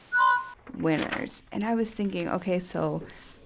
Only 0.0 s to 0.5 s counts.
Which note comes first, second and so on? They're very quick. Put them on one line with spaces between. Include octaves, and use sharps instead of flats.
F#6 B5 C6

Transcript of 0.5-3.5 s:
winners. And I was thinking, okay, so